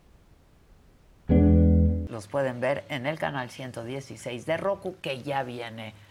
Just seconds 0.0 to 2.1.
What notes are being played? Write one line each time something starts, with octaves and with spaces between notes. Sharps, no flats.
E2 G#3 B3 D4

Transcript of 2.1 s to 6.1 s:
los pueden ver en el canal 116 de Roku, que ya viene